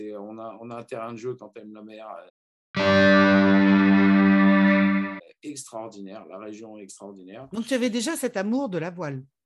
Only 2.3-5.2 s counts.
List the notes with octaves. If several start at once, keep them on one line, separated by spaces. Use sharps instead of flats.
G3 D4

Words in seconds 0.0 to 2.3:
on a, on a un terrain de jeu quand tu aimes la mer